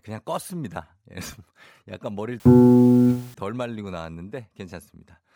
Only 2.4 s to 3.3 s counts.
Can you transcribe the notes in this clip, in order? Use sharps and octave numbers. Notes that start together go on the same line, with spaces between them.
B2